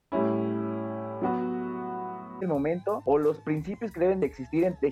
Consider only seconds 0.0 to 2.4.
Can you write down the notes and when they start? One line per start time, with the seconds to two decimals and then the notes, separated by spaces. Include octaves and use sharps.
0.12 A2 G3 C#4 E4
1.21 F#3 B3 F#4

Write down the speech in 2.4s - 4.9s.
el momento o los principios que deben de existir entre